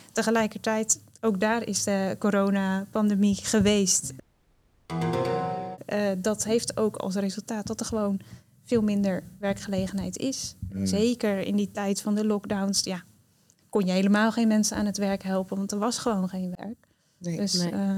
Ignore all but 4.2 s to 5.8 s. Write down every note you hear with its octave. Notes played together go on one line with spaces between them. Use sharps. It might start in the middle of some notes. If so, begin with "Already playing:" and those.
E2
A#2
C3
F#3